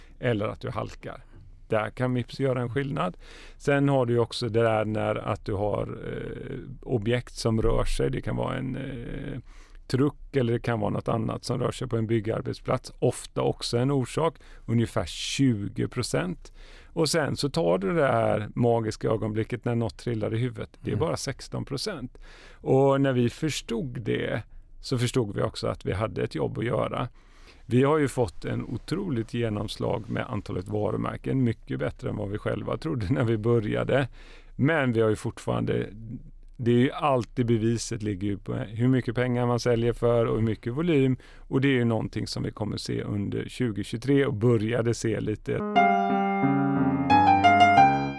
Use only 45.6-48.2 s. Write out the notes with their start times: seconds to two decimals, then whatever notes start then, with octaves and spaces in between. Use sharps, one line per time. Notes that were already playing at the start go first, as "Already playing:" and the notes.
Already playing: G#3
45.75 G3 F5
46.10 G3
46.42 C#3
46.76 F2
47.10 G2 G#5
47.27 G5
47.43 G#3 F5
47.60 F5
47.77 C#2 G5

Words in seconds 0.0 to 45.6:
eller att du halkar. Där kan Mips göra en skillnad. Sen har du också det där när att du har eh, objekt som rör sig. Det kan vara en eh, truck eller det kan vara något annat som rör sig på en byggarbetsplats. Ofta också en orsak, ungefär 20 procent. Och sen så tar du det här magiska ögonblicket när något trillar i huvudet. Det är mm. bara 16 procent. Och när vi förstod det så förstod vi också att vi hade ett jobb att göra. Vi har ju fått en otroligt genomslag med antalet varumärken, mycket bättre än vad vi själva trodde när vi började. Men vi har ju fortfarande det är ju alltid beviset ligger ju på hur mycket pengar man säljer för och hur mycket volym. Och det är ju någonting som vi kommer se under 2023 och började se lite